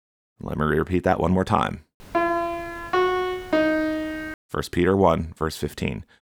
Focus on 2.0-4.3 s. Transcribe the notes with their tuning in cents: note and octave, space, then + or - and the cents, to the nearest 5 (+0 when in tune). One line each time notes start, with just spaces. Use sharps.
F4 -45
F#4 -15
D#4 +5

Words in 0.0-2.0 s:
Let me repeat that one more time.